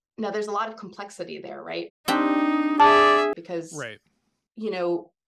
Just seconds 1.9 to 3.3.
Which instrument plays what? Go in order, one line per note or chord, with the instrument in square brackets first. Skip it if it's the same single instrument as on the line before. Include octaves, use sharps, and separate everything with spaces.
[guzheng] C4 D4 G4 [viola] D#4
[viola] G#4 E5 [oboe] D5 [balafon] A5